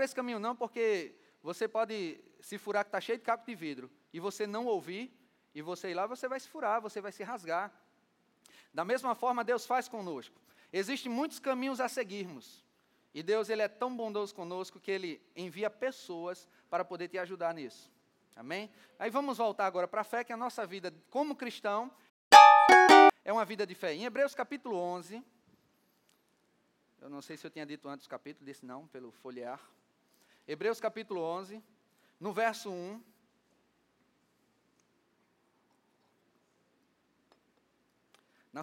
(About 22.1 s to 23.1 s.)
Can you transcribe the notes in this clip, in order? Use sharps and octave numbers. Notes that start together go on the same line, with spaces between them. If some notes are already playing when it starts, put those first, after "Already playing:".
D5 G#5 A5 D#6
F#4 G#5
D#4 G4 F#5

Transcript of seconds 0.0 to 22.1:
esse caminho não, porque você pode se furar que está cheio de caco de vidro, e você não ouvir, e você ir lá, você vai se furar, você vai se rasgar. Da mesma forma, Deus faz conosco. Existem muitos caminhos a seguirmos. E Deus ele é tão bondoso conosco que ele envia pessoas para poder te ajudar nisso. Amém? Aí vamos voltar agora para a fé, que a nossa vida como cristão